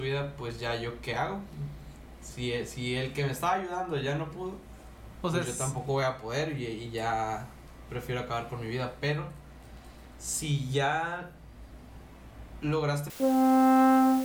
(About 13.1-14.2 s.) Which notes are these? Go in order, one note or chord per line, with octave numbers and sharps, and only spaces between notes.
C4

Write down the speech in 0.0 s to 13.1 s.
vida pues ya yo qué hago si, si el que me estaba ayudando ya no pudo sea, pues yo tampoco voy a poder y, y ya prefiero acabar con mi vida. Pero si ya lograste